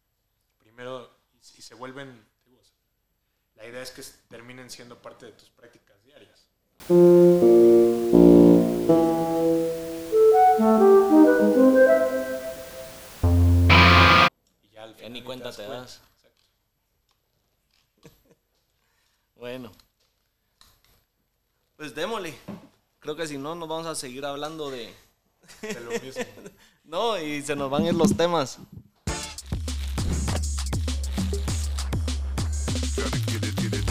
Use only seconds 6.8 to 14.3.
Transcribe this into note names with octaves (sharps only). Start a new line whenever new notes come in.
F3
A#2
A#1
E3
A4
F#5
A3
G4
D#4
B4
G#3
C4
C5
E5
F2
E3 F3